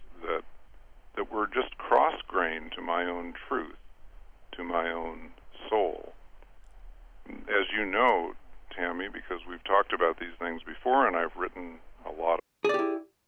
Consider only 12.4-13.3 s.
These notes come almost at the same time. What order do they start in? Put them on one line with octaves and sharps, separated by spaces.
G#4 D5 G4 E4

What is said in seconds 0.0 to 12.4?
that that were just cross grained to my own truth, to my own soul. As you know, Tami, because we've talked about these things before and I've written a lot